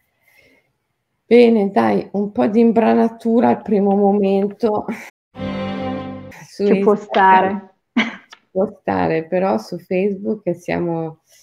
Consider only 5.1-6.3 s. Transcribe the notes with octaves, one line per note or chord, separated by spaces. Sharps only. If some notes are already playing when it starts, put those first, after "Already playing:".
G1 G2 D3 C4